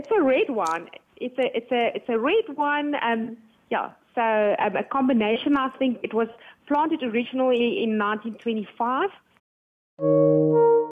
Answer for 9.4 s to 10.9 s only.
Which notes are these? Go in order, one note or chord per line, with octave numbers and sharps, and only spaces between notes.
D#3 C#5
A#4